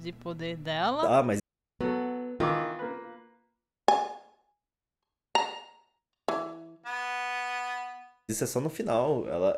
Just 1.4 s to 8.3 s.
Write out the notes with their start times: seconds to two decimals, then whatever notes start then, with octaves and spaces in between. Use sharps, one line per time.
1.81 F#3 B3 A4
2.40 D#3 E3 F4 D6
2.79 A#3 B4
3.88 G#5
5.35 A#5
6.28 E3
6.86 B3